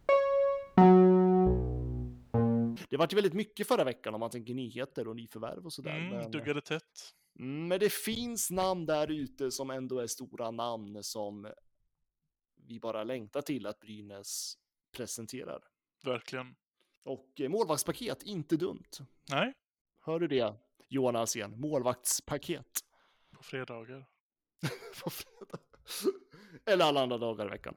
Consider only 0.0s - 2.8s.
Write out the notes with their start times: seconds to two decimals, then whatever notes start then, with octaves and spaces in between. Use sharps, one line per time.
0.09 C#5
0.78 F#3
1.46 B1
2.34 A#2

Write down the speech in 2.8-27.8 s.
Det var ju väldigt mycket förra veckan om man tänker nyheter och nyförvärv och sådär. Mm, men, duggade tätt. Mm, men det finns namn där ute som ändå är stora namn som vi bara längtar till att Brynäs presenterar. Verkligen. Och eh, målvaktspaket, inte dumt. Nej, Hör du det, Johan Alsen? Målvaktspaket. på fredagar. på fredag. Eller alla andra dagar i veckan.